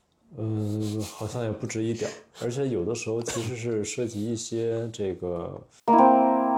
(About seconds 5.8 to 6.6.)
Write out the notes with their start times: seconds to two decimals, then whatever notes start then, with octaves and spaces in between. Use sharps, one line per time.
5.87 A#3
5.93 E4
5.98 C4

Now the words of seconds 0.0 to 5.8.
呃，好像也不止一点，而且有的时候其实是涉及一些这个